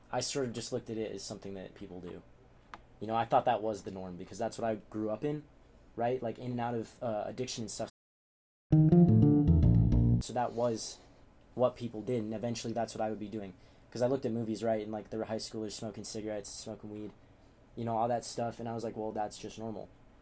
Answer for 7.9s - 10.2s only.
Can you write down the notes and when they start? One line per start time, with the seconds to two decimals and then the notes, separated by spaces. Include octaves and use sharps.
8.72 D#3
8.92 F3
9.08 A2
9.22 D3
9.47 E2
9.63 A#1
9.74 A1
9.92 A#1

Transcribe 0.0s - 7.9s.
I sort of just looked at it as something that people do. You know, I thought that was the norm because that's what I grew up in, right? Like in and out of uh, addiction and stuff.